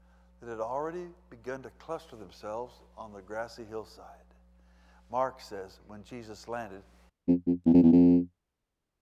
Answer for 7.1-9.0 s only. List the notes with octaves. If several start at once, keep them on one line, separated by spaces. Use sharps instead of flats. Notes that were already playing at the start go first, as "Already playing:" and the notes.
F2
F2
E2
F2
E2
F2